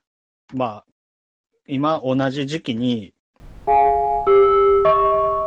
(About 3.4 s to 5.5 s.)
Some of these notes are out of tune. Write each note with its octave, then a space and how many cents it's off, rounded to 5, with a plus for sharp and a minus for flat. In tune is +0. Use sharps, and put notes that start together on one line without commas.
G#4 +0 F5 +0 G#5 +0
G4 +20 E6 -5
D#5 +35 C#6 +0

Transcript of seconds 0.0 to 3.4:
まあ、今同じ時期に、